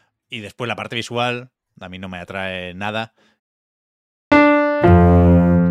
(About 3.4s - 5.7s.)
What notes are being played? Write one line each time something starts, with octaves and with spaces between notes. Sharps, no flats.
D4
F2 F3